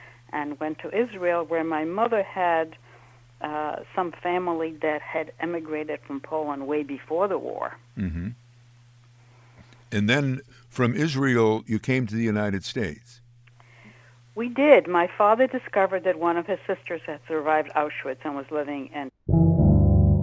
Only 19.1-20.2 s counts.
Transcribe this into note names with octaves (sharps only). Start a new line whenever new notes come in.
F#1 E3
D2 G2